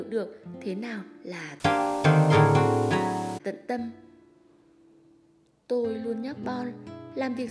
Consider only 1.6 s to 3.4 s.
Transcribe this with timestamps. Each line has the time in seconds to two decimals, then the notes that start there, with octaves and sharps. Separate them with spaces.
1.64 A#3 D4 G4 C5 F5 G#5
2.04 D3 D#3 A#3 C4 D4 C5
2.30 A2 D3 D4 G#4 A#4 C6
2.55 C4 D4 F#4
2.91 A2 F#3 G#5 A#5 B5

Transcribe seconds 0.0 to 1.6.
được thế nào là